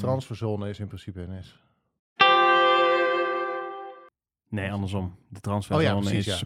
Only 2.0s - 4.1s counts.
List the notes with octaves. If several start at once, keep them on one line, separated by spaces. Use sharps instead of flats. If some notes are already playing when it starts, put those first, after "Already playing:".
F4 G4 C5